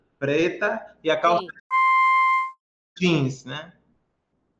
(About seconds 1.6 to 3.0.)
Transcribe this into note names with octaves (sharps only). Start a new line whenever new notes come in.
C6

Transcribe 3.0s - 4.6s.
jeans, né?